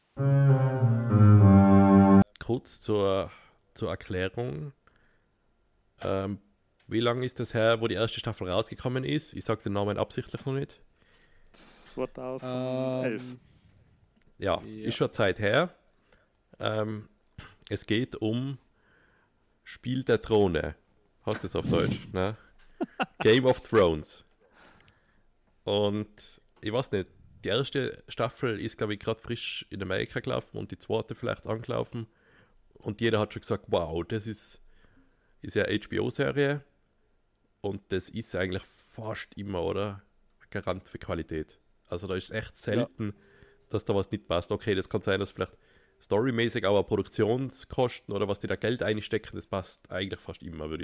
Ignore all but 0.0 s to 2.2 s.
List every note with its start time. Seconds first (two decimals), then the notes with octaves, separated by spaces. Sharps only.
0.19 C#3
0.49 C3
0.80 A#2
1.10 G#2
1.41 G2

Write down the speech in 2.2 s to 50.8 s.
kurz zur, zur Erklärung. Ähm, wie lange ist das her, wo die erste Staffel rausgekommen ist? Ich sage den Namen absichtlich noch nicht. 2011. Ähm, Ja, Ja. ist schon Zeit her. Ähm, es geht um Spiel der Throne. Hast du das auf Deutsch? ne? Game of Thrones. Und ich weiß nicht, die erste Staffel ist, glaube ich, gerade frisch in Amerika gelaufen und die zweite vielleicht angelaufen. Und jeder hat schon gesagt, wow, das ist, ist ja HBO-Serie. Und das ist eigentlich fast immer, oder? Garant für Qualität. Also da ist echt selten, dass da was nicht passt. Okay, das kann sein, dass vielleicht storymäßig, aber Produktionskosten oder was die da Geld einstecken, das passt eigentlich fast immer, würde